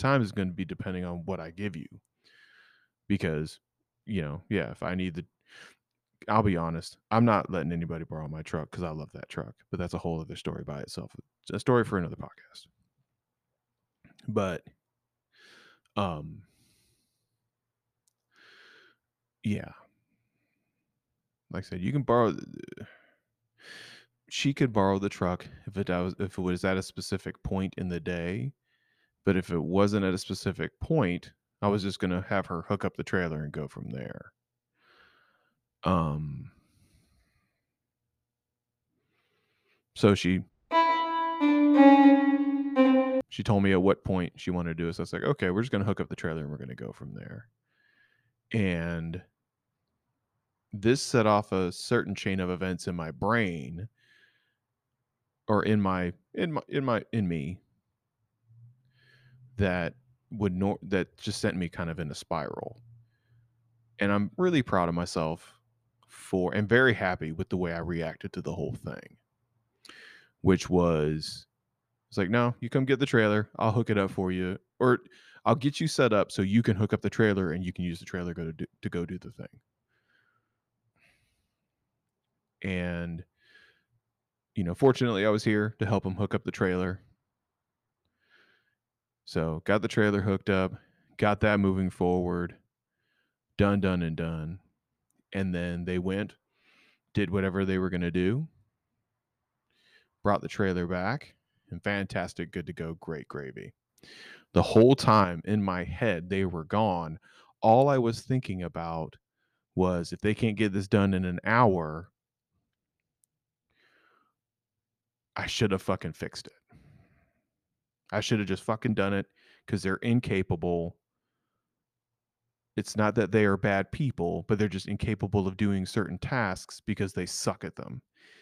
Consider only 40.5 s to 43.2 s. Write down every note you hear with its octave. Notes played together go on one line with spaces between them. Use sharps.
E4
D4
C#4
C4